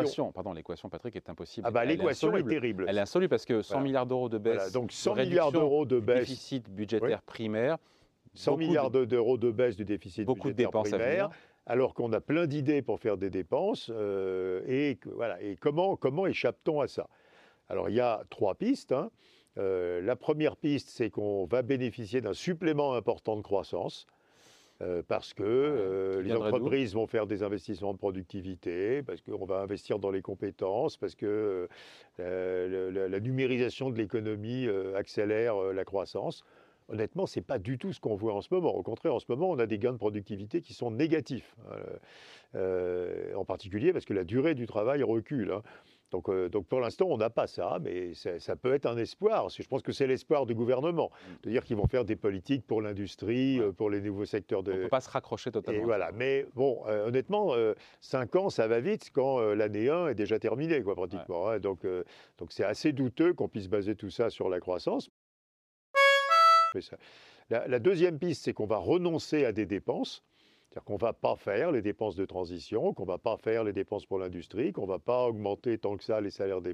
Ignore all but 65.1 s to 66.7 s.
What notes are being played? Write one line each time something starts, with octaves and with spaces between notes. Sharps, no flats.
C#5
E5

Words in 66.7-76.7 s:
Mais la, la deuxième piste, c'est qu'on va renoncer à des dépenses. C'est-à-dire qu'on ne va pas faire les dépenses de transition, qu'on ne va pas faire les dépenses pour l'industrie, qu'on ne va pas augmenter tant que ça les salaires des